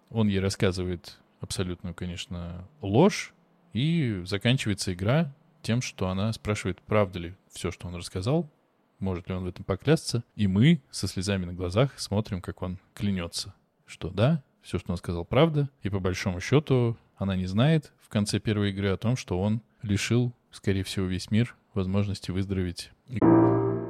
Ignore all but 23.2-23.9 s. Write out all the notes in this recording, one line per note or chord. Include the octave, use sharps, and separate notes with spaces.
A#1 A#2 A#3 E4 G4